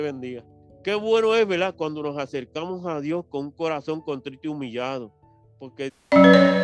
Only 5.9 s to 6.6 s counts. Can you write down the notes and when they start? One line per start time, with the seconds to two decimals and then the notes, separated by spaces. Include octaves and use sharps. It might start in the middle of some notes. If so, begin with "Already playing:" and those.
6.12 F#3 C#4 D5
6.24 B4
6.34 C#5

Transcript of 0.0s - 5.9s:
bendiga. Qué bueno es, ¿verdad? Cuando nos acercamos a Dios con un corazón contrito y humillado, porque